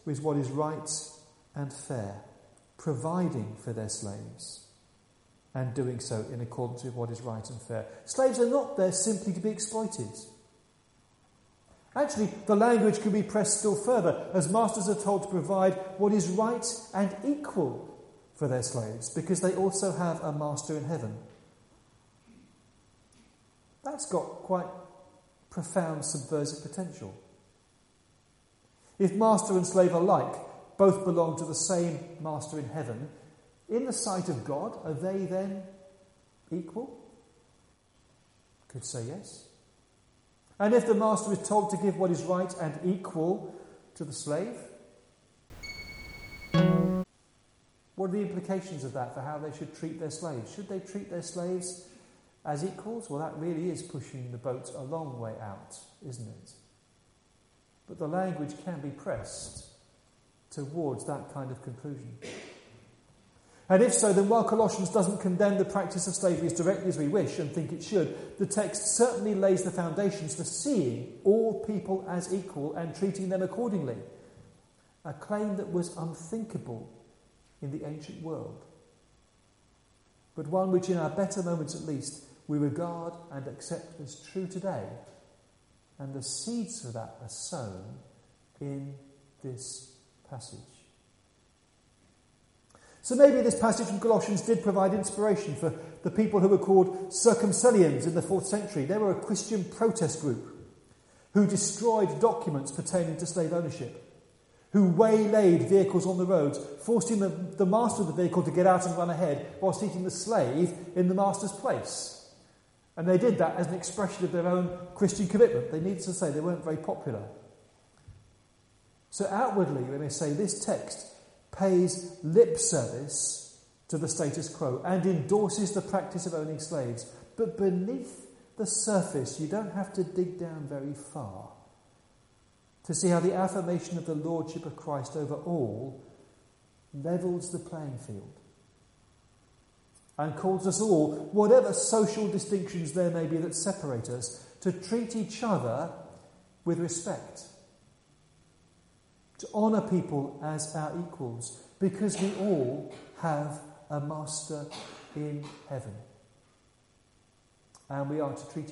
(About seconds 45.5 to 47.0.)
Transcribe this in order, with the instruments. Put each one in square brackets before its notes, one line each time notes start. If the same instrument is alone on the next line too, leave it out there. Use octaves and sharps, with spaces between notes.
[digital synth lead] C#7
[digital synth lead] E3 [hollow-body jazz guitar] F#3 C#5